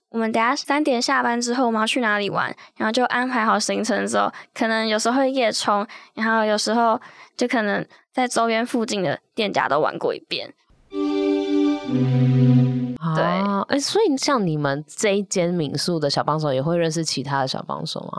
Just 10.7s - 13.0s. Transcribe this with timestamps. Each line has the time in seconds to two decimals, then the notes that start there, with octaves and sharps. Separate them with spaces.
10.89 D4 G4 D6
11.83 C3 B3